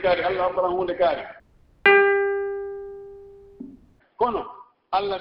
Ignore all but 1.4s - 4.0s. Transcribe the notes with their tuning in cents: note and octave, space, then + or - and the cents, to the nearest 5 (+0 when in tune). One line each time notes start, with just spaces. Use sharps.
G4 +25